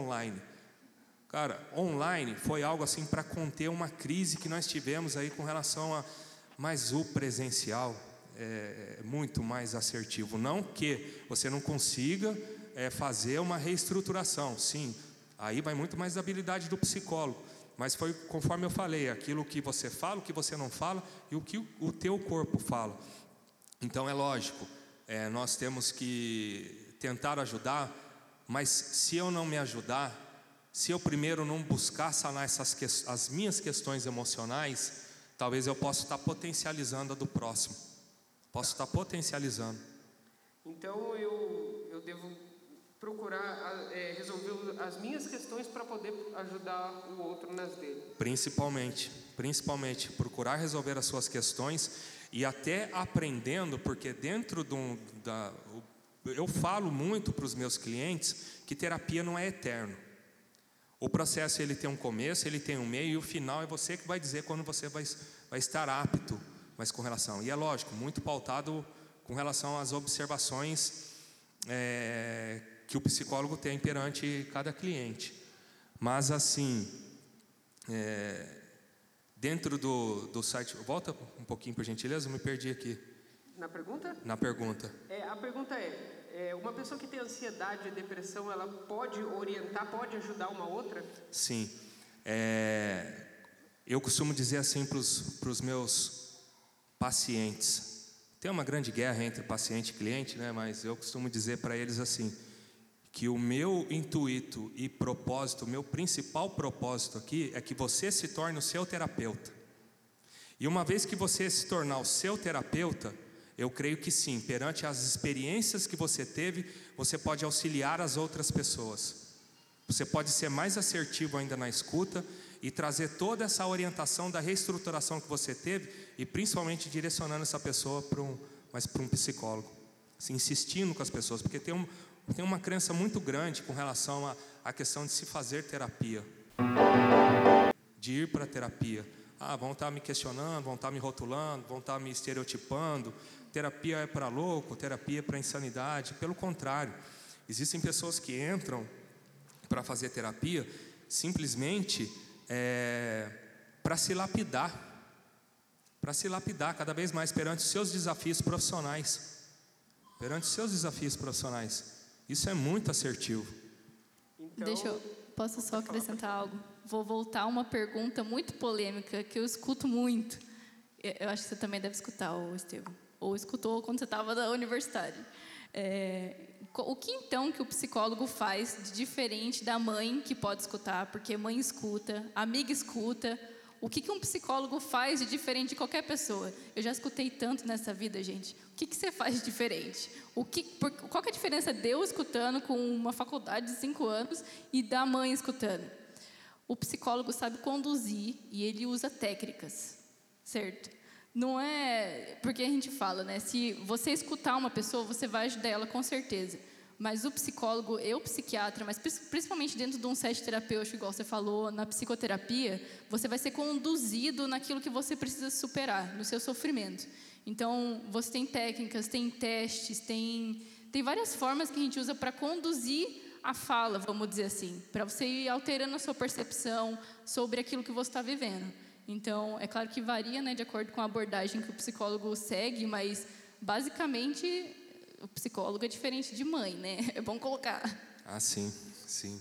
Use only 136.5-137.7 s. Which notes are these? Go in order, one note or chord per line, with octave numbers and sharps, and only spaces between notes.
B2
A3 D4 G4 B4
B2
A3 D4 G4 B4
B2
A3 D4 G4 B4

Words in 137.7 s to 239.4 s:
de ir para a terapia. Ah, vão estar me questionando, vão estar me rotulando, vão estar me estereotipando, terapia é para louco, terapia é para insanidade. Pelo contrário, existem pessoas que entram para fazer terapia simplesmente é, para se lapidar, para se lapidar cada vez mais perante os seus desafios profissionais, perante seus desafios profissionais. Isso é muito assertivo. Então, Deixa eu, posso só acrescentar algo? Vou voltar a uma pergunta muito polêmica que eu escuto muito Eu acho que você também deve escutar, o Estevam. Ou escutou quando você estava na universidade. É, o que então que o psicólogo faz de diferente da mãe que pode escutar, porque mãe escuta, amiga escuta. O que, que um psicólogo faz de diferente de qualquer pessoa? Eu já escutei tanto nessa vida, gente. O que, que você faz de diferente? O que, por, qual que é a diferença de eu escutando com uma faculdade de cinco anos e da mãe escutando? O psicólogo sabe conduzir e ele usa técnicas, certo? Não é porque a gente fala, né? Se você escutar uma pessoa, você vai ajudar ela com certeza. Mas o psicólogo e o psiquiatra, mas principalmente dentro de um set terapêutico, igual você falou, na psicoterapia, você vai ser conduzido naquilo que você precisa superar, no seu sofrimento. Então, você tem técnicas, tem testes, tem, tem várias formas que a gente usa para conduzir a fala, vamos dizer assim, para você ir alterando a sua percepção sobre aquilo que você está vivendo. Então, é claro que varia né, de acordo com a abordagem que o psicólogo segue, mas basicamente o psicólogo é diferente de mãe, né? É bom colocar. Ah, sim, sim,